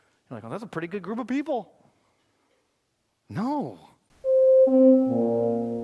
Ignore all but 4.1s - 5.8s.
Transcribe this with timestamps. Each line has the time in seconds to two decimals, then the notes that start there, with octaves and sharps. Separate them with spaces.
4.25 C5
4.67 C4
5.09 A#2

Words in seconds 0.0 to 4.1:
You're like, oh, that's a pretty good group of people. No,